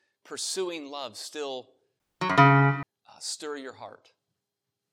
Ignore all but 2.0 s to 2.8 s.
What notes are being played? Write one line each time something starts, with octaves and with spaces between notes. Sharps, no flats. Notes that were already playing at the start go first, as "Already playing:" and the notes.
F#3
F#2
C#3